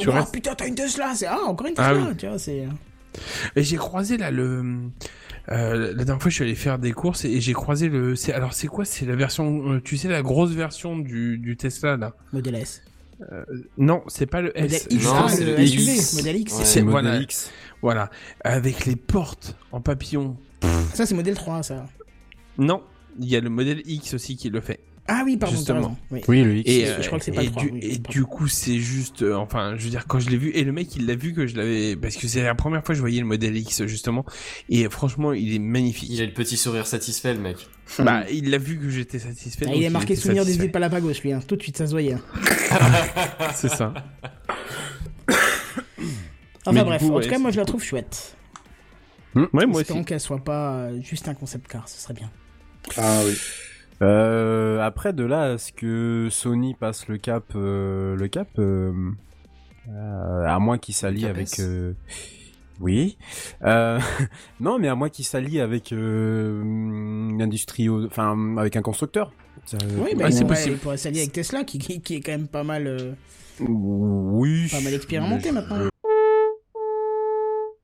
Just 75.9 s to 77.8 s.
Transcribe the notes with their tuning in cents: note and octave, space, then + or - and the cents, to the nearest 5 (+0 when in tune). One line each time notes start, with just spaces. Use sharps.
A4 -20
A4 -30